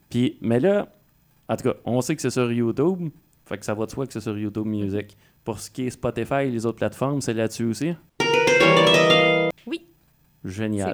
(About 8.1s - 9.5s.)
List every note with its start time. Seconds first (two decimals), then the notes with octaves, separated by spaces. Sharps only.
8.20 A#4
8.33 B4
8.47 C5
8.60 E3 G3 A#3 C#5
8.77 D5
8.87 E5
8.94 D#5
9.10 F5